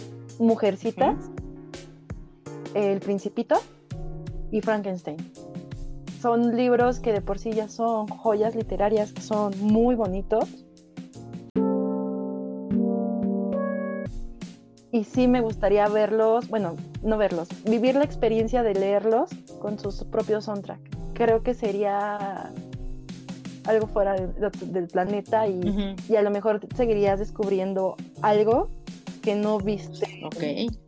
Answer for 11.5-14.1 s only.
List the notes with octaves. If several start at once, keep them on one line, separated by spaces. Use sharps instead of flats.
G3 C4 A4
G3 A#3
G3
C#5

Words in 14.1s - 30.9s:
Y sí me gustaría verlos, bueno, no verlos, vivir la experiencia de leerlos con sus propios soundtrack. Creo que sería algo fuera del planeta y, a lo mejor seguirías descubriendo algo que no viste ok. en